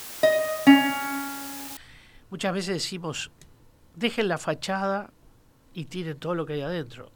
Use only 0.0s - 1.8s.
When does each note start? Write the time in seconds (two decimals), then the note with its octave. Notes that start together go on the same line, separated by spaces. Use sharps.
0.23 D#5
0.67 C#4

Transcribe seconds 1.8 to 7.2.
Muchas veces decimos, dejen la fachada y tiren todo lo que hay adentro.